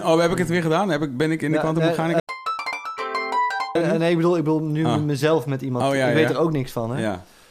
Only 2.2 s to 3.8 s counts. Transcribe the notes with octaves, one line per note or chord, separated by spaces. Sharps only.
C6
E6
D6
C6
D6
E6
A3 C4 G4 D6
C6
B5
G5
C6